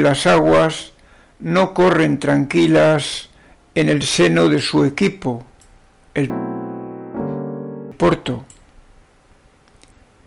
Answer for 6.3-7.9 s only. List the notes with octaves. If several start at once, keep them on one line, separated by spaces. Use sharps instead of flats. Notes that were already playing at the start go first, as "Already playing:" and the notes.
Already playing: B2 F#3 A3 C4 E4
D3 G3 A#3 C#4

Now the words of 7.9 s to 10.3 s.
Porto.